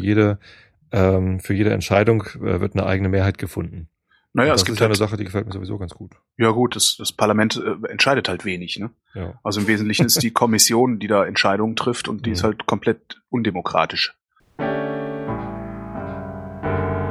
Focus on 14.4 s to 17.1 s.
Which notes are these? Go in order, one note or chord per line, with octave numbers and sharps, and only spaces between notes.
D3 A3 C#4 G4 D5
A1 A2 G3
F#2 C#3 G3
F#1 F#2 D3 G3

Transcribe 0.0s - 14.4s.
jede ähm, für jede Entscheidung äh, wird eine eigene Mehrheit gefunden. Naja, das es gibt ist halt, eine Sache, die gefällt mir sowieso ganz gut. Ja gut, das, das Parlament äh, entscheidet halt wenig. Ne? Ja. Also im Wesentlichen ist die Kommission, die da Entscheidungen trifft und die mhm. ist halt komplett undemokratisch